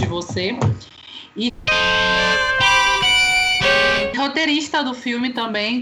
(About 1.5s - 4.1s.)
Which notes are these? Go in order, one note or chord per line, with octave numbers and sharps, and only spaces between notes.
A4 C5 D#5
D5
G4 B5 D6
F#5 D7
G#3 B3 G4 C#5